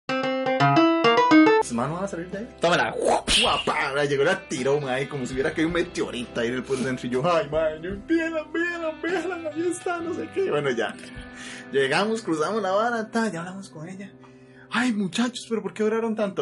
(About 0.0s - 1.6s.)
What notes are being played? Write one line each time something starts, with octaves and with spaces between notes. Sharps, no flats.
C4
C4
C4
C#3
E4
A#3
B4
D#4
A4